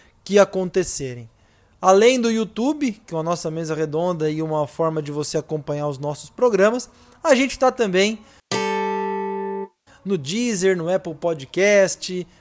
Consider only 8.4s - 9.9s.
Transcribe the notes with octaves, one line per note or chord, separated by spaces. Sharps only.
G3 A4